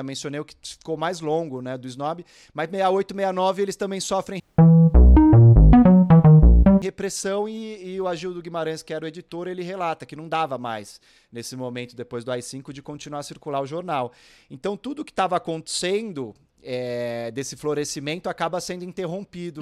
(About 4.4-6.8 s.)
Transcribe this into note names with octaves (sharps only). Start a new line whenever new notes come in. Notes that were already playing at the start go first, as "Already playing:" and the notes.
E3
B1
D#4
A#2
G#1
B3
F#3
E3
D#3
A#1
G3